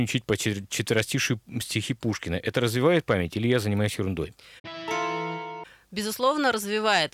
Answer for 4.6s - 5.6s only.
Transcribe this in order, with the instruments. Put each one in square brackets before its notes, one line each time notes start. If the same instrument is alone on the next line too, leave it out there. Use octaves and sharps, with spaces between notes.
[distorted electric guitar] E3 E5
[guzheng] F4 A4 [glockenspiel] A#5 C#7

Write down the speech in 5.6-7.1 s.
Безусловно, развивает.